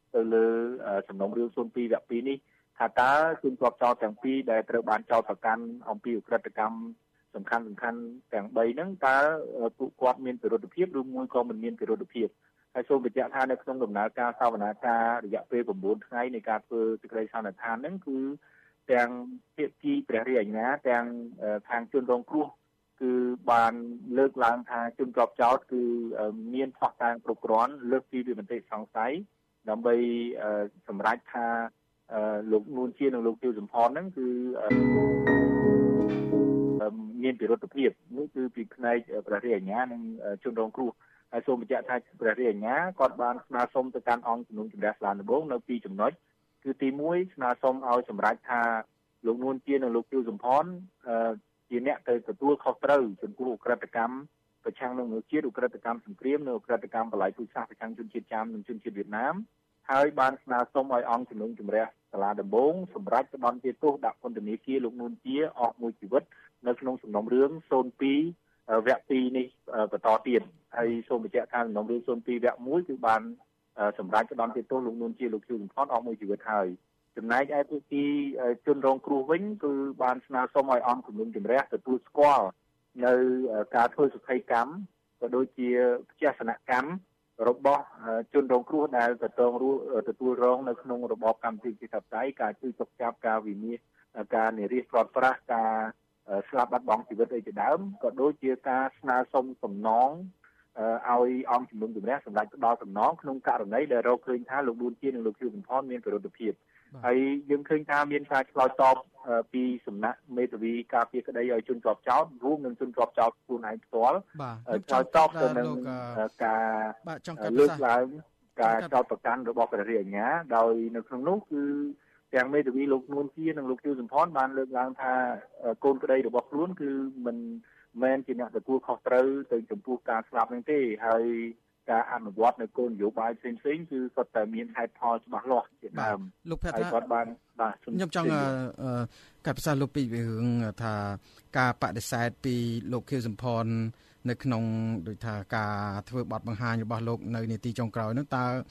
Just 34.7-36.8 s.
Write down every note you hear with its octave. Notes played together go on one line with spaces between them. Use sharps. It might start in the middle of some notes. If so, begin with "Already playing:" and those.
Already playing: C#2 B2 G#3 B3 B6
C#2 B2 G#3 B3
C#2 B2 G#3 B3 A#6
C#2 B2 G#3 B3
C#3 G#3 D#4
C#3 G#3 D#4